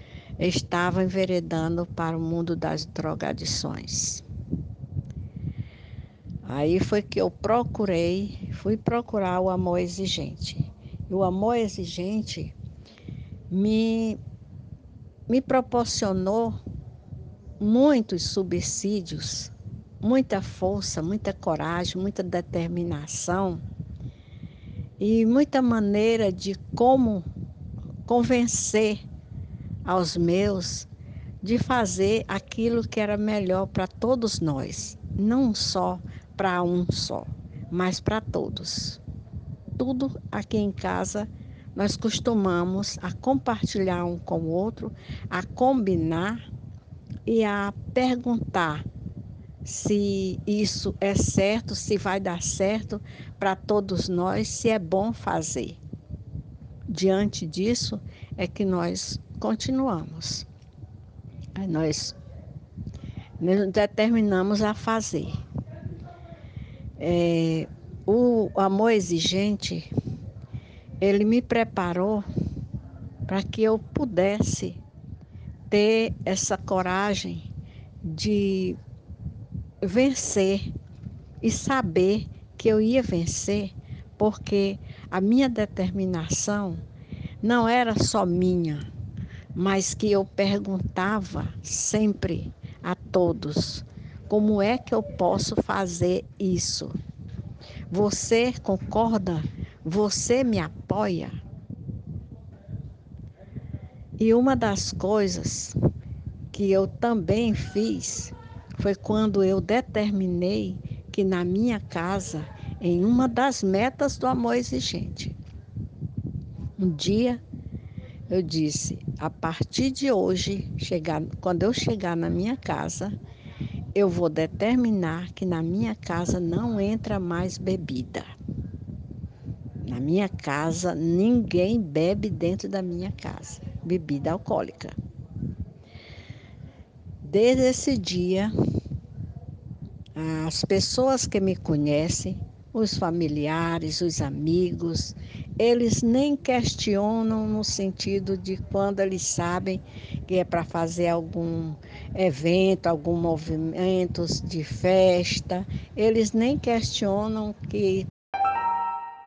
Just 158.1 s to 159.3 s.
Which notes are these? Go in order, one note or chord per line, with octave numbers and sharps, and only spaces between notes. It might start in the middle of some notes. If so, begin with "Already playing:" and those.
G5
E6
A#5